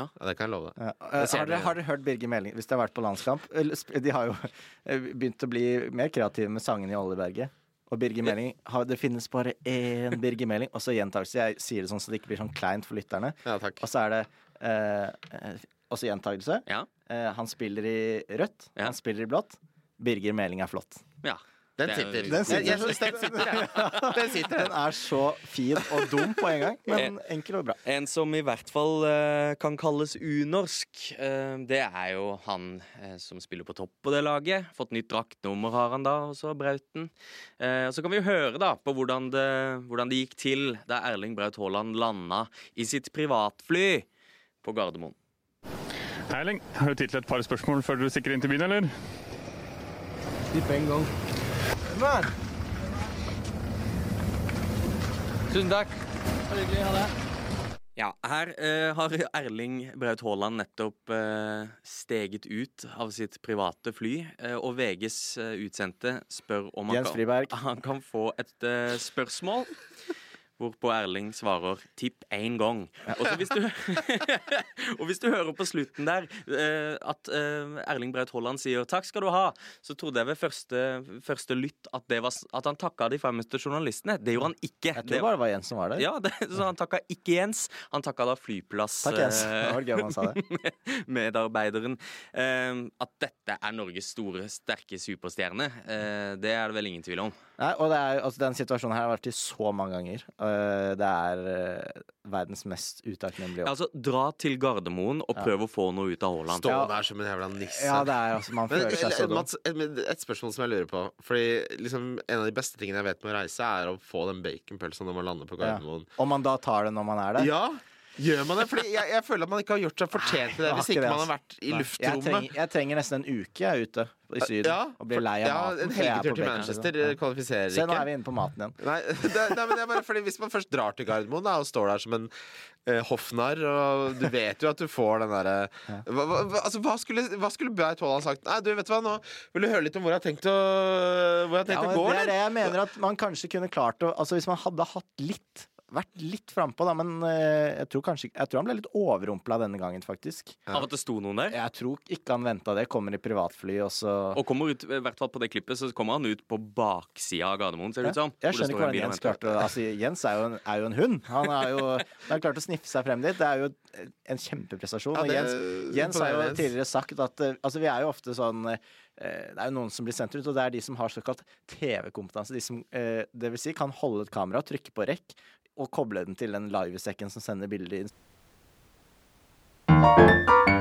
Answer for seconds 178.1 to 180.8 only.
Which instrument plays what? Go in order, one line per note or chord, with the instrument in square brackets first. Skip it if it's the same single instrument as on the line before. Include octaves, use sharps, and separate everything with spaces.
[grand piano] D#2
D5 F5 A#5 C#6
G1 F2 A3 G#5 G#6
A6
B4 A#5 B5 C#6 D6 F6
G2 C#7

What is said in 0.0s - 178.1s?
Ja. Det kan jeg love deg. Ja. Har dere, har dere hørt Birger Meling hvis dere har vært på landskamp? De har jo eh, begynt å bli mer kreative med sangene i Oljeberget. Og Birger Meling har, Det finnes bare én Birger Meling, og så gjentakelse. Jeg sier det sånn så det ikke blir sånn kleint for lytterne. Ja, takk. Og så er det eh, eh, også gjentakelse. Ja. Eh, han spiller i rødt, Ja. han spiller i blått. Birger Meling er flott. ja. Den er- sitter. Den sitter. Jeg, synes den sitter. Den sitter, Den er så fin og dum på en gang, men enkel og bra. En som i hvert fall eh, kan kalles unorsk, eh, det er jo han eh, som spiller på topp på det laget. Fått nytt draktnummer har han da, også Brauten. Eh, så kan vi jo høre da på hvordan det, hvordan det gikk til da Erling Braut Haaland landa i sitt privatfly på Gardermoen. Erling, har du tid til et par spørsmål før du stikker inn til byen, eller? Tusen takk. Ja, her eh, har Erling Braut Haaland nettopp eh, steget ut av sitt private fly, eh, og VGs eh, utsendte spør om han kan, han kan få et eh, spørsmål. Hvorpå Erling svarer 'tipp én gang'. Og, så hvis du, og hvis du hører på slutten der eh, at eh, Erling Braut Haaland sier 'takk skal du ha', så trodde jeg ved første, første lytt at, det var, at han takka de fremmeste journalistene. Det gjorde han ikke. Jeg Det- tror bare det var Jens som var der. ja, det, så han takka ikke Jens. Han takka da flyplass... Takk, Jens. eh, Det var gøy om han sa det. medarbeideren. At dette er Norges store, sterke superstjerne, det er det vel ingen tvil om. Nei, og det er, altså, den situasjonen her har vært i så mange ganger. Eh, det er eh, verdens mest utakknemlige jobb. Altså, Dra til Gardermoen og prøv å få noe ut av Haaland. Stå Ja. der som en jævla nisse. Ja, det er altså Man Men, føler seg så dum. Mats, et, et spørsmål som jeg lurer på. Fordi liksom, En av de beste tingene jeg vet med å reise, er å få den baconpølsa når man lander på Ja. Gardermoen. Om man da tar det når man er der? Ja, Gjør man det? Fordi jeg, jeg føler at man ikke har gjort seg fortjent til det hvis ikke det, altså. man har vært i Nei. Jeg luftrommet. trenger, jeg trenger nesten en uke jeg er ute i Syden Ja, og blir lei av ja, maten. En helgetur til Manchester liksom. kvalifiserer ikke. Se, nå er vi inne på maten igjen. Nei, det, nei, men det er bare fordi Hvis man først drar til Gardermoen da, og står der som en eh, hoffnarr, og du vet jo at du får den derre hva, hva, hva- altså, hva skulle, hva skulle Braut Haaland sagt? Nei, du, vet du hva, nå vil du høre litt om hvor jeg har tenkt å, hvor jeg har tenkt Ja, å gå, gå, det er det jeg mener at man kanskje kunne klart å Altså Hvis man hadde hatt litt vært litt frampå, da, men eh, jeg tror kanskje Jeg tror han ble litt overrumpla denne gangen, faktisk. Av at det sto noen der. Jeg tror ikke han venta det. Kommer i privatfly, og så Og kommer ut, i hvert fall på det klippet, så kommer han ut på baksida av Gardermoen, ser det ut som. Jeg skjønner ikke hvordan Jens klarte å Altså, Jens er jo en, er jo en hund. Han har jo Han klart å sniffe seg frem dit. Det er jo en kjempeprestasjon. Ja, og det- Jens, Jens har jo tidligere sagt at eh, Altså, vi er jo ofte sånn eh, Det er jo noen som blir sendt ut, og det er de som har såkalt TV-kompetanse. De som eh, det vil si kan holde et kamera, trykke på rekk og koble den til den livesekken som sender bilder inn.